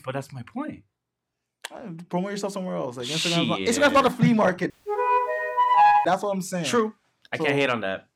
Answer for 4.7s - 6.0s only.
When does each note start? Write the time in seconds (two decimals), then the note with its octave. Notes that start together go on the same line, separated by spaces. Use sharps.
4.87 G#4
4.97 B4
5.27 D#5
5.56 B5
5.67 B5
5.76 G#5